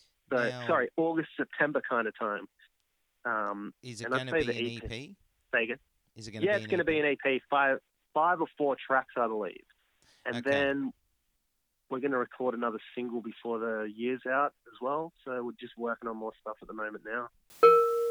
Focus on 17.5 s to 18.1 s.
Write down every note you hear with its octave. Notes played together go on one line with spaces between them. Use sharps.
A#4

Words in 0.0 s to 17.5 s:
So now, sorry, August, September kind of time. Um, is it going to be an EP? Say Is it going to yeah, be it's going to be an EP. Five, five or four tracks, I believe, and Okay. then we're going to record another single before the year's out as well. So we're just working on more stuff at the moment now.